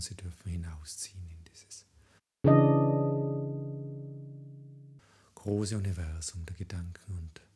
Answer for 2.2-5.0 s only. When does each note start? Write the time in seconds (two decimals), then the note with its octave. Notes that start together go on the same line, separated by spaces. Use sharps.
2.44 C#3 E3 D4 D#5